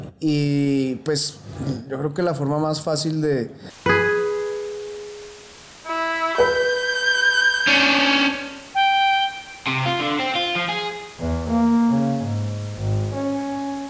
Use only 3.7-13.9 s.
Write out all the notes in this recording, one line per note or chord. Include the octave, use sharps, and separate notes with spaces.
G#4 B4
E4
B4 B5 G6
C#4 D4
G5
C3
F4
D3
C4
F4
F3
G#4
E2
A#3
C#3
G#2
G#1
C#4